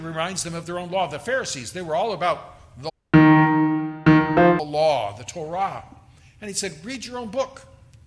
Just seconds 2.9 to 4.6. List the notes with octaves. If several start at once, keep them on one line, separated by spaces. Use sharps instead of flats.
D#3
D#3
F3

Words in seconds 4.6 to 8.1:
law, the Torah. And he said, Read your own book,